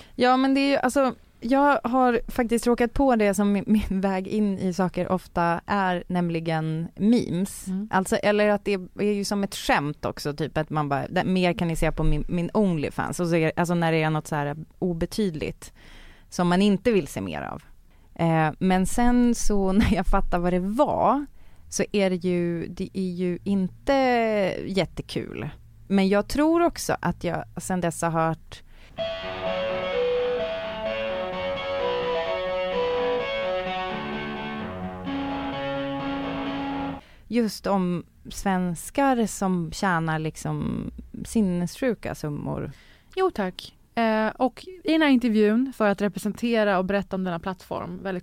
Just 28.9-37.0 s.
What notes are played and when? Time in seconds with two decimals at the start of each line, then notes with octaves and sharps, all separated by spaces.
28.98 F#2 E5
29.23 F#3
29.46 A3 C#5
29.69 F#3
29.83 C#5
29.92 F#2 B4
30.15 A3
30.39 F#2 E5
30.63 A3
30.86 A3 C#5
31.09 F#3
31.32 F#2 C#5
31.56 F#2 C#5
31.79 F#3 B4
32.02 F#2 B4
32.15 E5
32.25 F#3 C#5
32.49 F#3
32.72 F#2 B4
32.97 A3
33.19 A3 C#5
33.43 F#3
33.66 F#3 F#4
33.89 A3
34.13 A3
34.36 A3
34.59 F#2
34.83 F#2
35.06 E2 C#4
35.30 A3
35.52 C#3 C#4
35.76 C#3
35.99 E2 C#4
36.23 A3
36.46 E2 C#4
36.70 E2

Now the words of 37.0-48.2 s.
just om svenskar som tjänar liksom sinnessjuka summor. Jo tack. Eh, och i den här intervjun, för att representera och berätta om denna plattform, väldigt